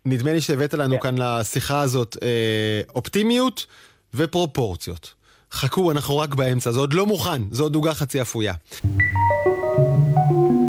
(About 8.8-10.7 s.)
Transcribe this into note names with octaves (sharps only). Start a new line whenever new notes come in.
G2
B6
A#5
D5
F#4
D#5
C#3
D3
F#5
F4
B3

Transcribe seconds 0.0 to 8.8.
נדמה לי שהבאת לנו כן. כאן לשיחה הזאת אה, אופטימיות ופרופורציות. חכו, אנחנו רק באמצע, זה עוד לא מוכן, זה עוד עוגה חצי אפויה.